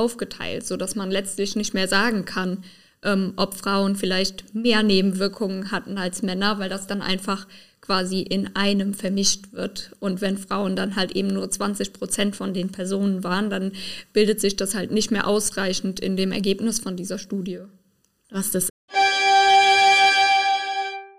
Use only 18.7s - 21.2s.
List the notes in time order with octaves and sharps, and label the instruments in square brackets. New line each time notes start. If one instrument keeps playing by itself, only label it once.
[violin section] G4 G5 G#6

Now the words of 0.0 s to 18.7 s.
aufgeteilt, sodass man letztlich nicht mehr sagen kann, ähm, ob Frauen vielleicht mehr Nebenwirkungen hatten als Männer, weil das dann einfach quasi in einem vermischt wird. Und wenn Frauen dann halt eben nur 20 Prozent von den Personen waren, dann bildet sich das halt nicht mehr ausreichend in dem Ergebnis von dieser Studie. was das